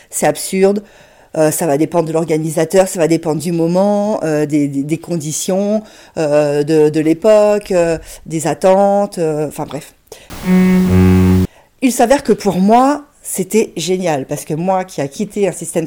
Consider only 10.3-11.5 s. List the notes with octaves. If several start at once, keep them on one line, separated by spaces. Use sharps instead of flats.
F#3
F#2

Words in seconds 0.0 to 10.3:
C'est absurde. Euh, ça va dépendre de l'organisateur, ça va dépendre du moment, euh, des, conditions, euh, de, de l'époque, euh, des attentes, euh, enfin bref.